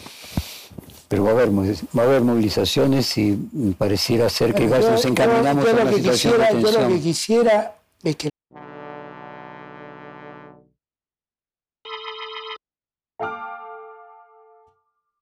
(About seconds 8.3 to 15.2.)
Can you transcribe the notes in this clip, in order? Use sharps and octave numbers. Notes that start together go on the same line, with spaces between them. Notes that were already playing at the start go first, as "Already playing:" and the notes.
B1 D3
A4 B5 C6 D#6
A4 F5 G5 A5 D6 F6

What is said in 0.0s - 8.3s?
Pero va a haber, va a haber movilizaciones y pareciera ser que nos encaminamos a una situación de Yo lo que quisiera es que